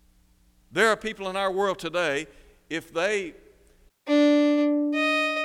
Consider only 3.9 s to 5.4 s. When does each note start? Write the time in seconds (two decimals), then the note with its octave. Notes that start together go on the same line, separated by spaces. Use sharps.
4.07 D4
4.93 D#5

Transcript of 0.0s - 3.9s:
There are people in our world today, if they